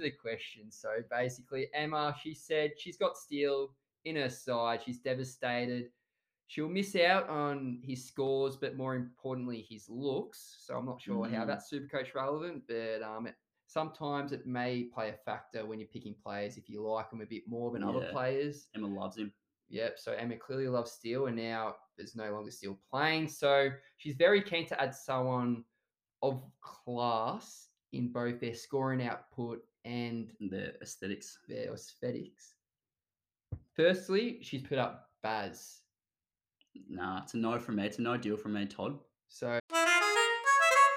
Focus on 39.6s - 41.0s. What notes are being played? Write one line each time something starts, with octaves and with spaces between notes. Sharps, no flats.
E4
F4
G#4
A#4
C#5
E5
C5
C#5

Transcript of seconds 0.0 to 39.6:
the question. So basically, Emma, she said she's got Steele in her side. She's devastated. She'll miss out on his scores, but more importantly, his looks. So I'm not sure how Mhm. that's super coach relevant, but um, sometimes it may play a factor when you're picking players if you like them a bit more than other players. Emma loves him. Yep. So Emma clearly loves Steele, and now there's no longer Steele playing. So she's very keen to add someone of class in both their scoring output and The aesthetics. their aesthetics. Firstly, she's put up Baz. Nah, it's a no from me. It's a no deal from me, Todd. So